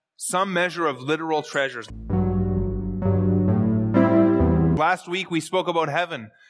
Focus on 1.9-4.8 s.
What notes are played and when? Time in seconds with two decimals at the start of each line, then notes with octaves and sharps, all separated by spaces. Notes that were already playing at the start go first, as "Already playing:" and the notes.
Already playing: A1
2.10 G2 F#3
2.56 G1
3.02 G2 F#3
3.48 A2
3.94 G3 C4 E4
4.40 E2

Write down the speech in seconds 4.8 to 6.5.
Last week we spoke about heaven,